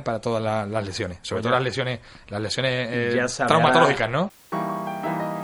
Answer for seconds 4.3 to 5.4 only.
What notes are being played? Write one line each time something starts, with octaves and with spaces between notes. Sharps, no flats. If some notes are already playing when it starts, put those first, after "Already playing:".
E3 G3 A#3 D#4 C#6
C#6
G5
E3 G3 A#3 D#4 E5
D#5